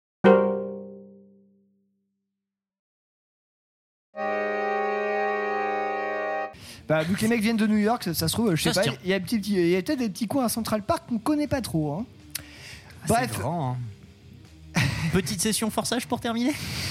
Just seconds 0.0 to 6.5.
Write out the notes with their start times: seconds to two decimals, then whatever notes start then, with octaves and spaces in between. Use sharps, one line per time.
0.24 G3 F#4 A#4 C5
4.16 G#2 G#3 G4 C#5 D#5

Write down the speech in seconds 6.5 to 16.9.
Bah, vu que les mecs viennent de New York, ça, ça se trouve, je sais Ça pas, il y a, peut-être des petits coins à Central Park qu'on connaît pas trop. hein. Bref. C'est grand, hein. Petite session forçage pour terminer